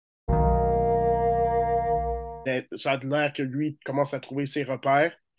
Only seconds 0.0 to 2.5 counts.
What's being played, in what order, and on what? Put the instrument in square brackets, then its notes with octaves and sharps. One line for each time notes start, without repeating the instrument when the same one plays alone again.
[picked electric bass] B1 D#3 [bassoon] A#3